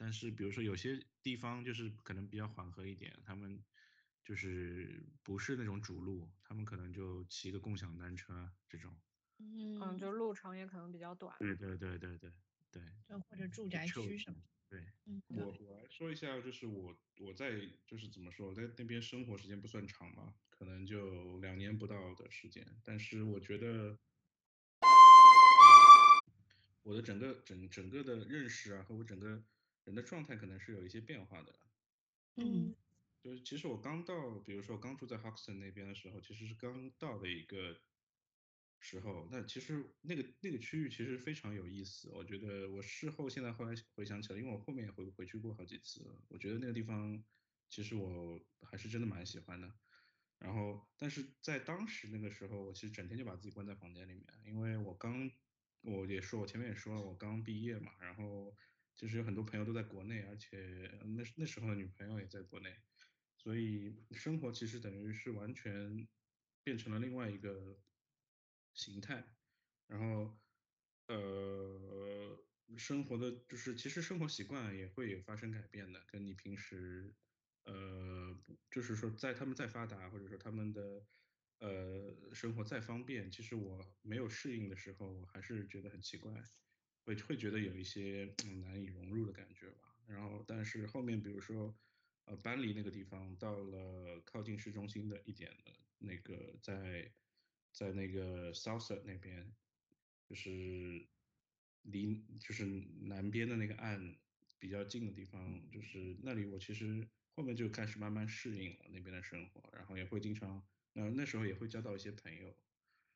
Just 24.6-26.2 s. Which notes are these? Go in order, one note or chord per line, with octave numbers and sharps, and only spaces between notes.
C6
D6